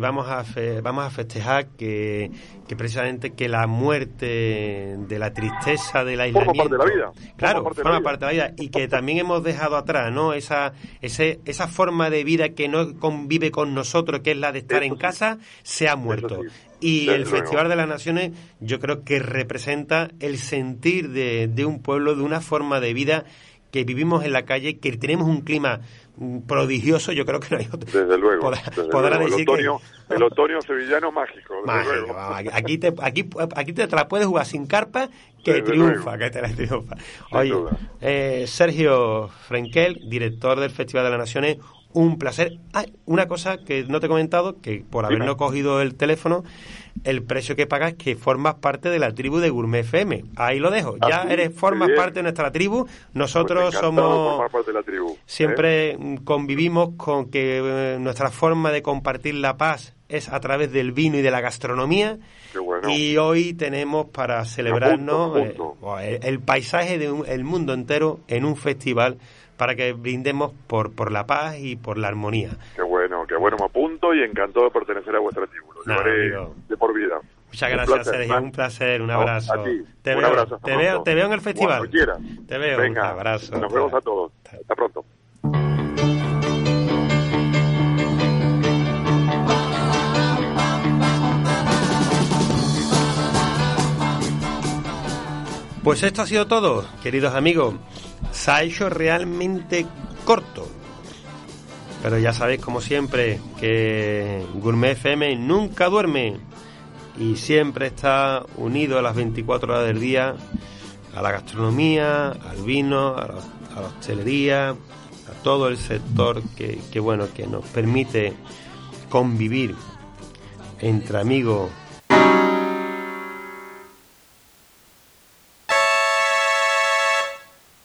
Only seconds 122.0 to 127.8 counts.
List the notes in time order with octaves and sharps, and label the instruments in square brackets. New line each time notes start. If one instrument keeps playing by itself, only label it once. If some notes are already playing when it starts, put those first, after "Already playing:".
[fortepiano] F#3 G3 C#4 D#4
[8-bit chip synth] C#5 E5 A5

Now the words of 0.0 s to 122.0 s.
vamos a vamos a festejar que, que precisamente que la muerte de la tristeza del aislamiento forma parte de la vida. Claro, forma, parte, de la vida y que también hemos dejado atrás, ¿no? Esa ese, esa forma de vida que no convive con nosotros, que es la de estar en casa, se ha muerto. Y el Festival de las Naciones yo creo que representa el sentir de, de un pueblo, de una forma de vida que vivimos en la calle, que tenemos un clima mm, prodigioso, yo creo que no hay otro. Desde luego. el, otoño, el otoño sevillano mágico. Aquí, te, aquí, aquí te la puedes jugar sin carpa, que triunfa, que te la triunfa. Oye, eh, Sergio Frenkel, director del Festival de las Naciones, un placer. Ah, una cosa que no te he comentado, que por habernos cogido el teléfono, el precio que pagas es que formas parte de la tribu de Gourmet FM. Ahí lo dejo. ya ah, eres formas parte de nuestra tribu. Nosotros pues somos parte de la tribu, ¿eh? siempre convivimos con que eh, nuestra forma de compartir la paz es a través del vino y de la gastronomía. Y hoy tenemos para celebrarnos eh, el, paisaje del mundo entero en un festival para que brindemos por, por la paz y por la armonía. Qué bueno, qué bueno, me apunto y encantado de pertenecer a vuestra tribu. Lo de por vida. Muchas gracias, Sergio. Un placer, un abrazo. a ti. Te, un veo, abrazo, te, veo, te veo en el festival. Te veo. Venga, un abrazo. Nos vemos a todos. Hasta pronto. Pues esto ha sido todo, queridos amigos se ha hecho realmente corto. Pero ya sabéis, como siempre, que Gourmet FM nunca duerme y siempre está unido a las 24 horas del día a la gastronomía, al vino, a la, hostelería, a todo el sector que, que, bueno, que nos permite convivir entre amigos,